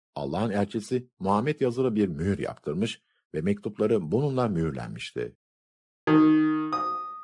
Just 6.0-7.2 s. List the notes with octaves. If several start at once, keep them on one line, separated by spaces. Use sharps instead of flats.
D#3
D#6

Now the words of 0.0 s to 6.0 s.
Allah'ın elçisi Muhammed yazılı bir mühür yaptırmış ve mektupları bununla mühürlenmişti.